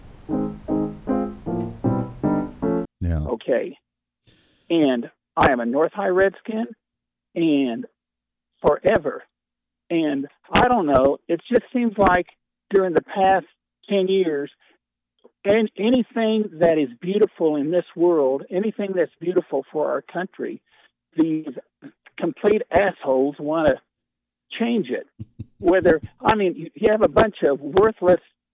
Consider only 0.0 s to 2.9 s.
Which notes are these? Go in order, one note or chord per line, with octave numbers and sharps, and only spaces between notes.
D#3 G#3 C4
D#3 G#3 C4 D#4 G#4
G#3 C4 F4
A2 F3 A#3
B2 G3 C4 E4
D3 G3 B3 D#4
F3 A3 C#4